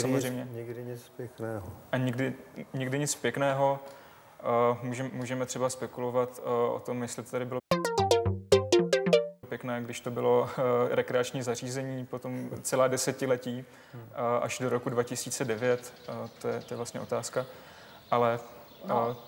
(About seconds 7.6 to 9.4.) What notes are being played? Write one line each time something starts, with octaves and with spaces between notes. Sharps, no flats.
F3 C5
A#4
G2 G4
F4 A#4
G2
G2 G4 C5
F4 A#4
F3
G4 C5
F3
A#4 D5